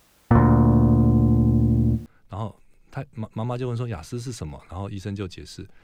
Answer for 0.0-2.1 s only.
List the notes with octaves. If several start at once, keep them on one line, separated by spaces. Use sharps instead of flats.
D2 A#2